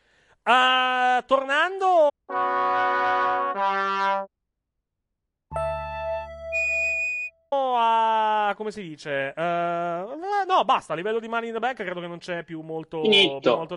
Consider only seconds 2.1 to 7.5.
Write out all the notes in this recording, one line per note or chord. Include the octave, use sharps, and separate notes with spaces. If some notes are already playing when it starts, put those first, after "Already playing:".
B3 C#4 F#4
G3
D2 E5 A5
D#7